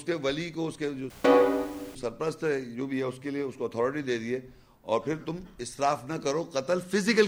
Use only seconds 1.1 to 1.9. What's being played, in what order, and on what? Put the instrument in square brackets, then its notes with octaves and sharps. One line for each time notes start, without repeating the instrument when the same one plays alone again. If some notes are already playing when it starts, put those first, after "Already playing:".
[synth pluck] C#4 D4 F#4 G4 B4 D#5